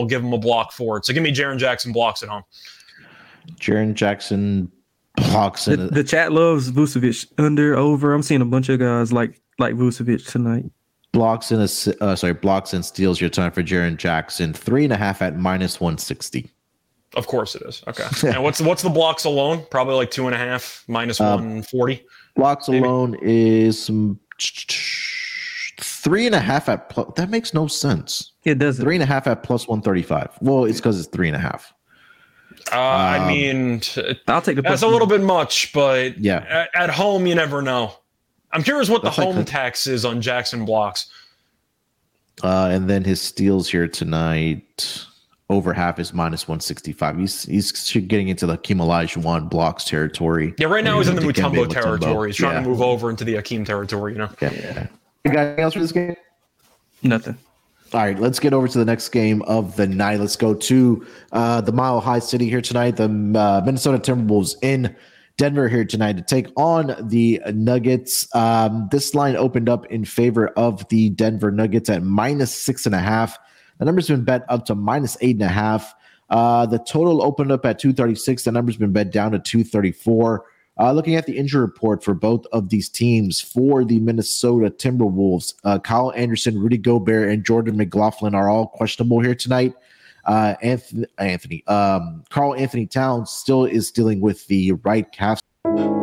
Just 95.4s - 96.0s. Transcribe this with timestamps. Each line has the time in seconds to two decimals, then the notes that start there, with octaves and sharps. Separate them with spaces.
95.65 G#2 D#3 G#3 C#4 E4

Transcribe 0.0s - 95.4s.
they'll give him a block for it. So give me Jaren Jackson blocks at home. Jaren Jackson blocks The, the chat loves Vucevic under over. I'm seeing a bunch of guys like like Vucevic tonight. blocks in a uh, sorry blocks and steals your time for Jaren Jackson three and a half at minus one sixty. Of course it is. Okay. and what's what's the blocks alone? Probably like two and a half minus Um, one forty. Blocks Maybe. alone is some three and a half at plus. That makes no sense. It doesn't. Three and a half at plus one thirty five. Well, it's because it's three and a half. Uh, I um, mean, t- I'll take the. that's a little bit much, but Yeah. at, at home you never know. I'm curious what That's the home the- tax is on Jackson blocks. Uh, and then his steals here tonight over half is minus one sixty five. He's he's getting into the Kim Olajuwon blocks territory. Yeah, right now he's in the Dikembe Mutombo Mutombo. territory. He's trying Yeah. to move over into the Akeem territory. You know. Yeah. You got anything else for this game? Nothing. All right, let's get over to the next game of the night. Let's go to uh, the Mile High City here tonight. The uh, Minnesota Timberwolves in Denver here tonight to take on the Nuggets. Um, this line opened up in favor of the Denver Nuggets at minus six and a half. The number's been bet up to minus eight and a half. Uh, the total opened up at 236. The number's been bet down to 234. Uh, looking at the injury report for both of these teams, for the Minnesota Timberwolves, uh, Kyle Anderson, Rudy Gobert, and Jordan McLaughlin are all questionable here tonight. Uh, Anthony, um, Karl-Anthony Towns still is dealing with the right calf